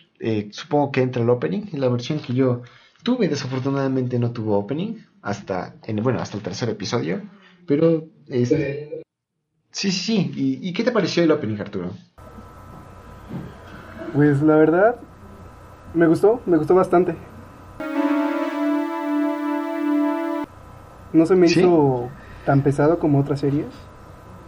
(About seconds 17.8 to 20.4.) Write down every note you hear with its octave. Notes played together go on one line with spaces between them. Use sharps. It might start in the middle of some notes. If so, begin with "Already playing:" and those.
Already playing: C#4 D#4
D4 E4
D4 E4